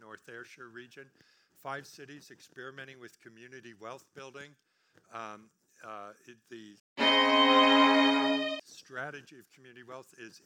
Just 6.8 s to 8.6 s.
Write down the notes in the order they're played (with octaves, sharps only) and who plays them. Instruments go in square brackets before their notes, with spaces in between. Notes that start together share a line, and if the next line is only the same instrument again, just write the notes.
[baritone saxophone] C#3 [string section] C4 [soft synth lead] C#4 [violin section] D#5